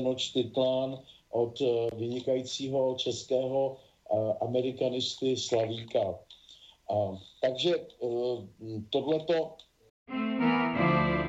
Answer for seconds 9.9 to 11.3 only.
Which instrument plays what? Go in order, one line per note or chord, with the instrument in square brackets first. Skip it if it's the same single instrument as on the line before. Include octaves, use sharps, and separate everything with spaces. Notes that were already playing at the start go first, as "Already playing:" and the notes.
[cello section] A3 C4
E3 B3 A#4
D2 F3 E4 C5 D5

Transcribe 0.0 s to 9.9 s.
noč Titlán od vynikajícího českého amerikanisty Slavíka. Takže tohleto